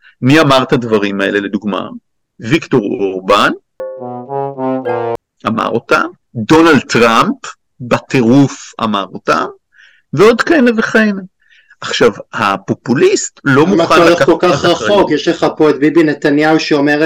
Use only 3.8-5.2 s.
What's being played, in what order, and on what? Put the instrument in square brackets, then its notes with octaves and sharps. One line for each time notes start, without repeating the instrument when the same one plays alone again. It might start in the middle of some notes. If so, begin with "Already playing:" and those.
Already playing: [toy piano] D#4 G4 C5 D#5
[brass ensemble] B2
C#3
C3
[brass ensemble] A#2 [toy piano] B4 D5 F#5 A5